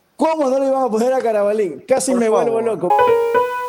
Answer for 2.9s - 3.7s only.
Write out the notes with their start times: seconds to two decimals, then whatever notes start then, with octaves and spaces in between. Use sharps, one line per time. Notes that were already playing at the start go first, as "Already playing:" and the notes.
Already playing: G#4 C#5 G#5 B5
2.99 B4
3.07 A#4
3.34 B4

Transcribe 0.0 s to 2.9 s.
¿cómo no le íbamos a poner a Carabalí? Casi Por me vuelvo loco.